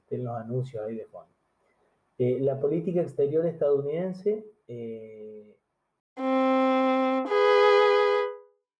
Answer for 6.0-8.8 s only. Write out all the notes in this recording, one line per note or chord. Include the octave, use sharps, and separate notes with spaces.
C4
G#4 B4